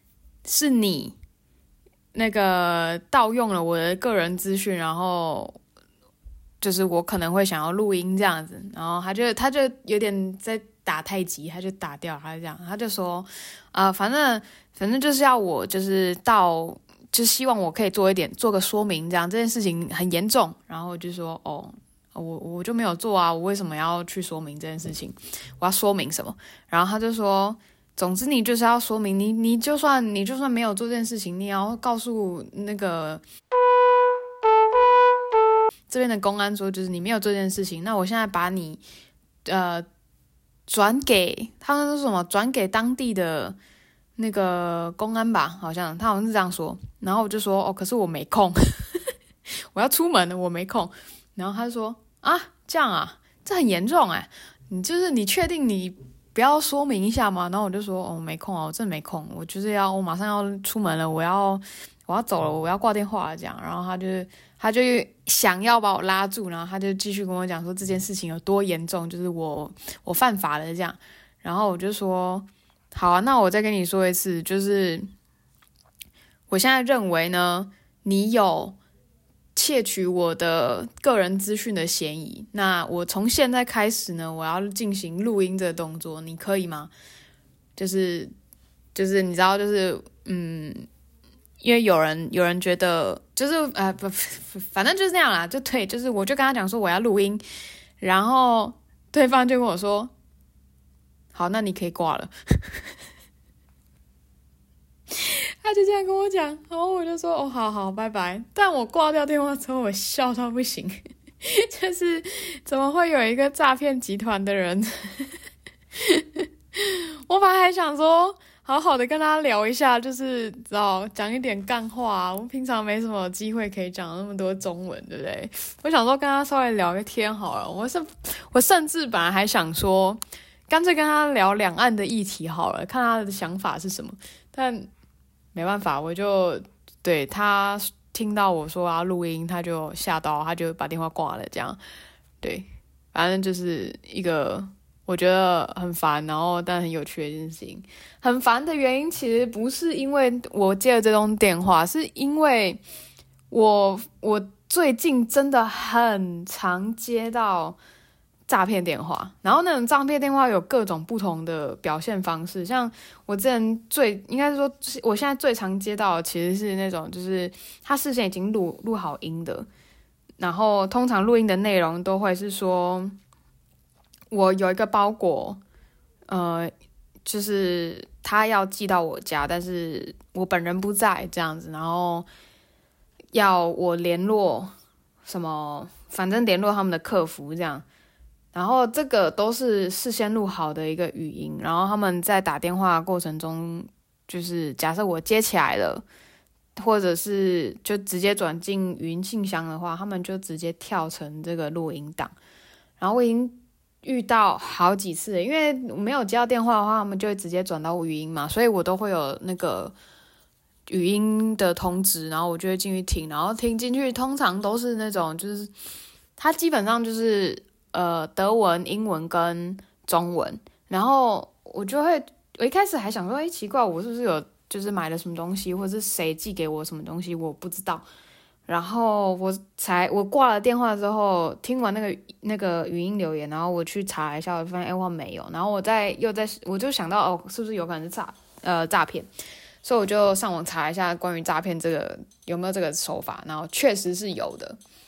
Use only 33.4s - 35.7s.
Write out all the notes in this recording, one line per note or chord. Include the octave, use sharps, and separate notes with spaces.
B4
A4
B4
A4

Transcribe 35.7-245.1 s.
这边的公安说，就是你没有做这件事情。那我现在把你，呃。转给他们说什么？转给当地的那个公安吧，好像他好像是这样说。然后我就说：“哦，可是我没空，我要出门，我没空。”然后他就说：“啊，这样啊，这很严重哎，你就是你确定你不要说明一下嘛？”然后我就说：“哦，没空啊，我真的没空，我就是要我马上要出门了，我要我要走了，我要挂电话了。”这样，然后他就他就想要把我拉住，然后他就继续跟我讲说这件事情有多严重，就是我我犯法了这样。然后我就说好啊，那我再跟你说一次，就是我现在认为呢，你有窃取我的个人资讯的嫌疑。那我从现在开始呢，我要进行录音这个动作，你可以吗？就是就是你知道，就是嗯。因为有人有人觉得就是呃不，反正就是那样啦，就对，就是我就跟他讲说我要录音，然后对方就跟我说，好，那你可以挂了。他就这样跟我讲，然后我就说哦，好好，拜拜。但我挂掉电话之后，我笑到不行，就是怎么会有一个诈骗集团的人？我本来还想说。好好的跟他聊一下，就是知道讲一点干话。我平常没什么机会可以讲那么多中文，对不对？我想说跟他稍微聊个天好了。我是我甚至本来还想说，干脆跟他聊两岸的议题好了，看他的想法是什么。但没办法，我就对他听到我说要录音，他就吓到，他就把电话挂了。这样，对，反正就是一个。我觉得很烦，然后但很有趣的一件事情。很烦的原因其实不是因为我接了这通电话，是因为我我最近真的很常接到诈骗电话，然后那种诈骗电话有各种不同的表现方式。像我之前最应该是说，我现在最常接到的其实是那种，就是他事先已经录录好音的，然后通常录音的内容都会是说。我有一个包裹，呃，就是他要寄到我家，但是我本人不在这样子，然后要我联络什么，反正联络他们的客服这样。然后这个都是事先录好的一个语音，然后他们在打电话过程中，就是假设我接起来了，或者是就直接转进语音信箱的话，他们就直接跳成这个录音档。然后我已经遇到好几次，因为没有接到电话的话，他们就会直接转到语音嘛，所以我都会有那个语音的通知，然后我就会进去听，然后听进去，通常都是那种就是他基本上就是。呃，德文、英文跟中文，然后我就会，我一开始还想说，哎，奇怪，我是不是有就是买了什么东西，或者是谁寄给我什么东西，我不知道。然后我才我挂了电话之后，听完那个那个语音留言，然后我去查一下，我发现哎，我没有。然后我再又在，我就想到哦，是不是有可能是诈呃诈骗？所以我就上网查一下关于诈骗这个有没有这个手法，然后确实是有的，